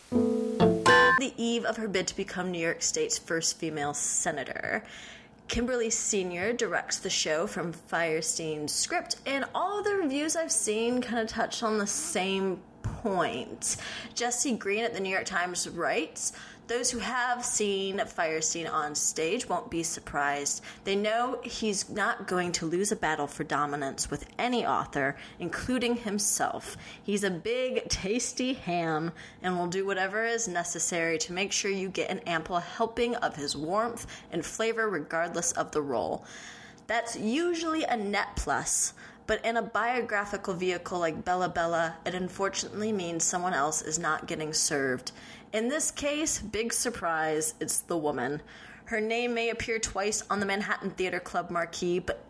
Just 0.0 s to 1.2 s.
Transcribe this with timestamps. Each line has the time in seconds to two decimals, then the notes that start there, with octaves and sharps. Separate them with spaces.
0.12 A3 B3
0.60 A2 F3
0.86 F2 B4 A5 C6 G6 A6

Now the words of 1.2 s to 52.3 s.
the eve of her bid to become New York State's first female senator. Kimberly Senior directs the show from Fierstein's script, and all of the reviews I've seen kind of touch on the same point. Jesse Green at the New York Times writes those who have seen Fierstein on stage won't be surprised. They know he's not going to lose a battle for dominance with any author, including himself. He's a big, tasty ham and will do whatever is necessary to make sure you get an ample helping of his warmth and flavor, regardless of the role. That's usually a net plus, but in a biographical vehicle like Bella Bella, it unfortunately means someone else is not getting served. In this case, big surprise, it's the woman. Her name may appear twice on the Manhattan Theater Club marquee, but